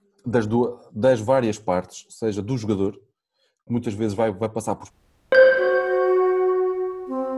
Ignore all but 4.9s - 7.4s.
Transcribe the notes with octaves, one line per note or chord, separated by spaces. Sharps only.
C5 G6
F#4
C4